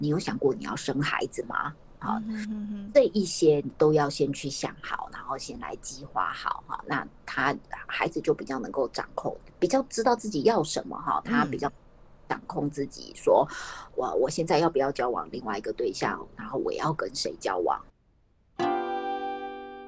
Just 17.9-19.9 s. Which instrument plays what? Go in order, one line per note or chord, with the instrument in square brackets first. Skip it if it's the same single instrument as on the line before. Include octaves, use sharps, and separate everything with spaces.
[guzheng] B3 D4 [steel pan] F4 [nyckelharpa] G4 [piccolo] G5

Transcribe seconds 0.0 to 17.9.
你有想过你要生孩子吗？好，这一些都要先去想好，然后先来计划好哈。那他孩子就比较能够掌控，比较知道自己要什么哈。他比较掌控自己，说我我现在要不要交往另外一个对象，然后我要跟谁交往？